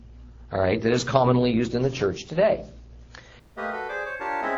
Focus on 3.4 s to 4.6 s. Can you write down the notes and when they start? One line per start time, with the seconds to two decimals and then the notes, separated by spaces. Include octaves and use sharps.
3.57 A3 A#3 G4 B4 D#5
3.73 F#4 A4 B4
3.89 G#4 C5 D5 D6
4.06 C5 C#5
4.20 D4 F4 G4 A#4 C#5 A5
4.42 G#3 C4 C#4 E4 D#5 E5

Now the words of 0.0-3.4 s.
Alright, that is commonly used in the church today.